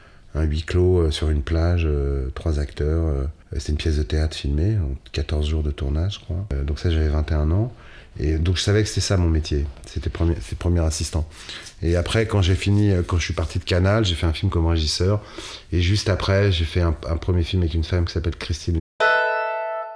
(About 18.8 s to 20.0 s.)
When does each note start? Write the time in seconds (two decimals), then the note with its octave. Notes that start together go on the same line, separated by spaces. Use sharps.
19.00 A4 B4 D#5 E5